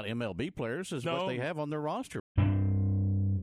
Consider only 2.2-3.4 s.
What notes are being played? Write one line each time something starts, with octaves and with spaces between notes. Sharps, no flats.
G2 C4 D4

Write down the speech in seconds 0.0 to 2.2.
MLB players, is No. what they have on their roster